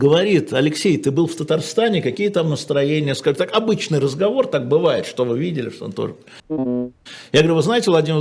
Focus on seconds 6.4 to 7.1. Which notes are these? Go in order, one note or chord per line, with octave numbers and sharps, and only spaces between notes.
D#3
C3
B2